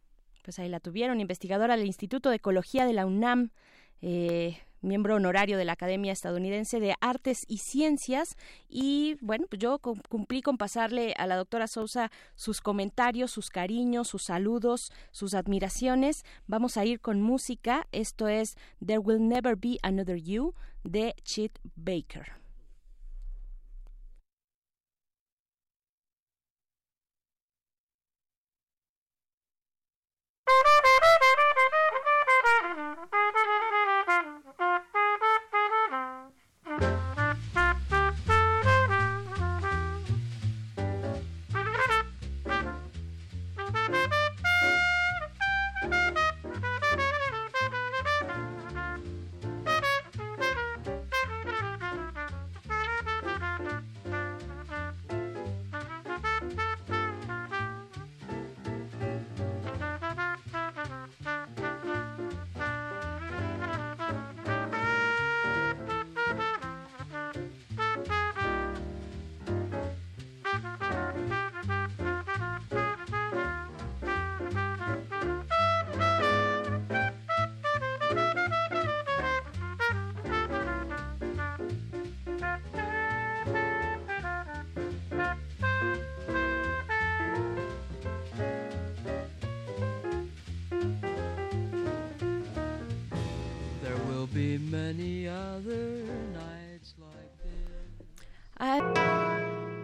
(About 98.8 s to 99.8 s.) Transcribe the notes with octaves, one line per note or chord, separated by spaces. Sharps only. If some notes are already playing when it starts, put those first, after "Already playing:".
Already playing: A#2 F3 G#3 F#4
E4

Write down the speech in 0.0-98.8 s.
Pues ahí la tuvieron, investigadora del Instituto de Ecología de la UNAM. Eh, miembro honorario de la Academia Estadounidense de Artes y Ciencias. Y bueno, pues yo cumplí con pasarle a la doctora Sousa sus comentarios, sus cariños, sus saludos, sus admiraciones. Vamos a ir con música. Esto es There Will Never Be Another You de Chet Baker.